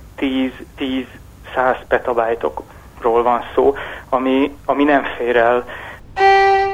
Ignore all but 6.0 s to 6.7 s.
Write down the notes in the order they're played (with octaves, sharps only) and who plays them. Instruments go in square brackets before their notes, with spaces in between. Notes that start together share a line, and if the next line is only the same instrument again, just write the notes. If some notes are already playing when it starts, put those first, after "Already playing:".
[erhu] G4